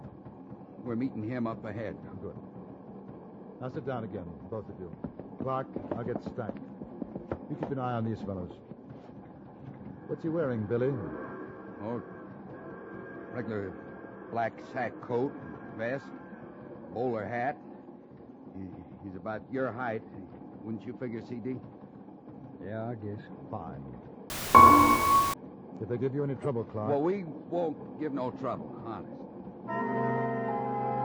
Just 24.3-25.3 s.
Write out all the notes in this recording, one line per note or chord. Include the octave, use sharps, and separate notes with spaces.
C#6